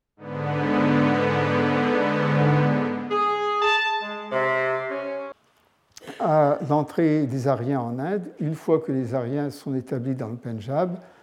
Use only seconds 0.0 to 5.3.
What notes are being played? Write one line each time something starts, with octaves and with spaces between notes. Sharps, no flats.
G#2 D3 B3
G#4
A5
G#3
C3
C#4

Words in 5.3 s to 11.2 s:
à l'entrée des Aryens en Inde. Une fois que les Aryens sont établis dans le Punjab,